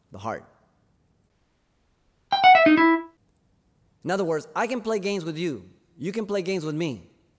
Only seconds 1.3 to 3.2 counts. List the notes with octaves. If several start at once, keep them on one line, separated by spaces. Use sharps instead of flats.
G5
F#5
E5
D#4
E4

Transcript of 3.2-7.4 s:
In other words, I can play games with you. You can play games with me.